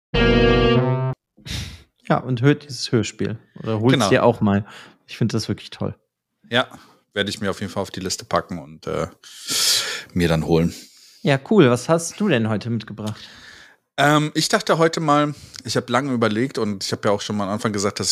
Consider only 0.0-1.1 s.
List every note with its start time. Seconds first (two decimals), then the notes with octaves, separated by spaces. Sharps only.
0.15 F#1 B2 A#3
0.75 C3